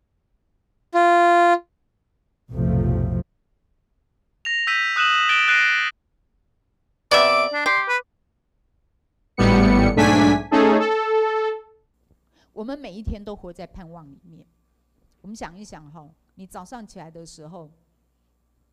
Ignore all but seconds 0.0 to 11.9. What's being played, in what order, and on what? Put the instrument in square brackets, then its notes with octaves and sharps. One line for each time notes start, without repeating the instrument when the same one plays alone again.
[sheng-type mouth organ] F4
[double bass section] B1 F2 A2 C3 F3 A3
[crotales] A#6 F7
E6 G6 B6 D#7
D#6 F#6 D#7 E7 F#7
F#6 A6 B6 D7 E7 G7
F#6 A6 A#6 C7 D7 D#7
[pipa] C3 B3 E5 [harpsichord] D5 [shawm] D6
[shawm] D4
[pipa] G4 [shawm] C6
[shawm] B4
[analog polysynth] G#1 A2 G3 B3 C#7
B1 G#2 A3 D4 G#5 B6
A3 C#4 D#4 G#4 A4
A4